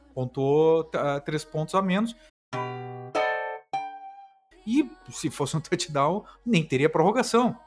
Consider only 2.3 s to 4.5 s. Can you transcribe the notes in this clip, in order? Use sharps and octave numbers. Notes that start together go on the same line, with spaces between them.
B2 G4
A4 C5 D5 D#5 F#5 A5
G5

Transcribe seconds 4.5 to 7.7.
E se fosse um touchdown, nem teria prorrogação.